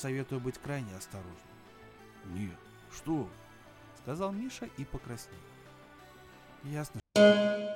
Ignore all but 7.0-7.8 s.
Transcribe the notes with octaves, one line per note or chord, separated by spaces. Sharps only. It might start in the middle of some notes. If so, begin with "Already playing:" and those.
G#3